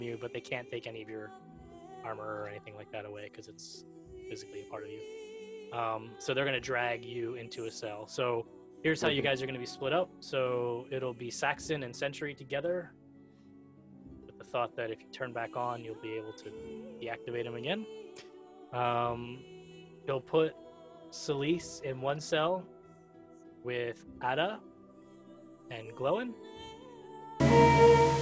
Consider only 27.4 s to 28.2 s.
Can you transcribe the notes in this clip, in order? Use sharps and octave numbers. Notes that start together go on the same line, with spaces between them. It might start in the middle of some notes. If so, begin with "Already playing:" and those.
Already playing: D#2 C#3 G#3 C#4 E4
A#4